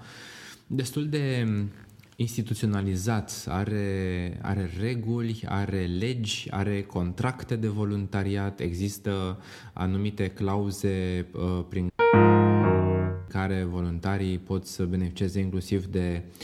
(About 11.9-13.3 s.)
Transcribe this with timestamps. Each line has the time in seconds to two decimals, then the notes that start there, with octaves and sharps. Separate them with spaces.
11.99 A#4
12.13 G#2 F3
12.60 F#2 D#3